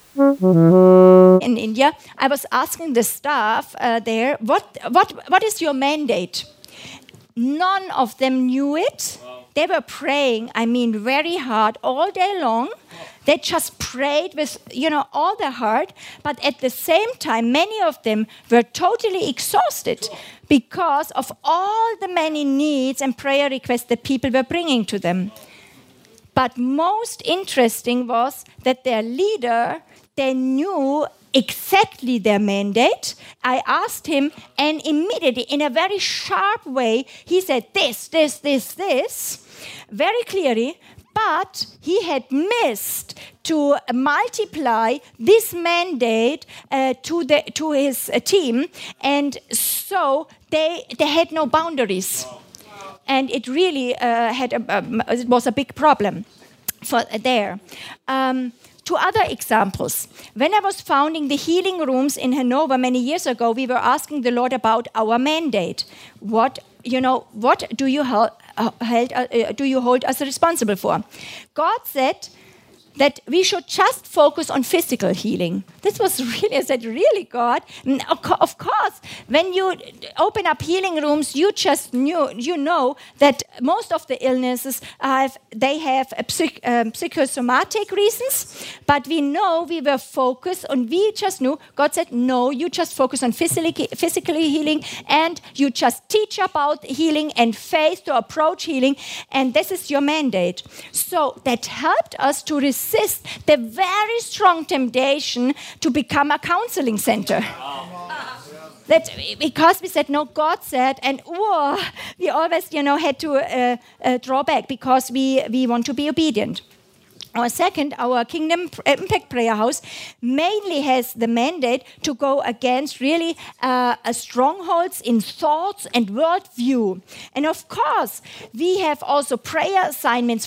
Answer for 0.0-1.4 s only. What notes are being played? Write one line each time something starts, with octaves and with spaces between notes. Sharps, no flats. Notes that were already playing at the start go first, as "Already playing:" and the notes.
C#4
F#3
E3
F#3